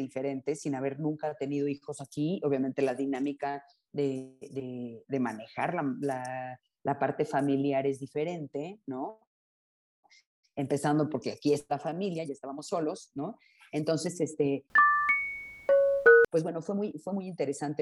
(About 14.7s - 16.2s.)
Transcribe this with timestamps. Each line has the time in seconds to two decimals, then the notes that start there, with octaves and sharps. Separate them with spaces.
14.75 D6 A6
15.09 C#7
15.69 C#5
16.06 A#4 F#6